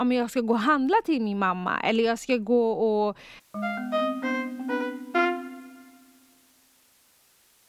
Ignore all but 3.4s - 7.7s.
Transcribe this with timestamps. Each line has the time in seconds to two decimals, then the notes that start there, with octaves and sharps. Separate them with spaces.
3.54 G#3
3.62 F5
3.77 B3
3.92 D#5
4.00 C4
4.22 B3 D4 C5
4.60 C4
4.69 B3 D4 B4
5.14 C4 F4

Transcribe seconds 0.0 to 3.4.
Ja men jag ska gå och handla till min mamma eller jag ska gå och